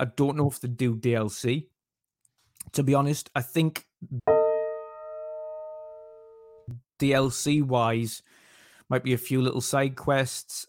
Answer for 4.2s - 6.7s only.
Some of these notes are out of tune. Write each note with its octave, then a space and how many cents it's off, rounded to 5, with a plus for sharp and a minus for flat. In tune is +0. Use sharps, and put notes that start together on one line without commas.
A4 +35 D#5 +0